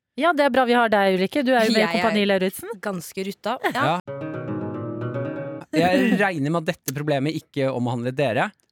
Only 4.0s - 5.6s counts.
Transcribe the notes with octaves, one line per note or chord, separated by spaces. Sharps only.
C#3
D#3
B2
G#2
G#2
A#2
B2
C#3
D#3
C#3